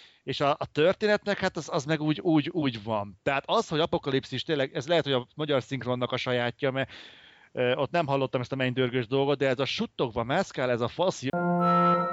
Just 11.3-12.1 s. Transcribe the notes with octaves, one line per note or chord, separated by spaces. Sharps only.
F3
F4 A#4 E6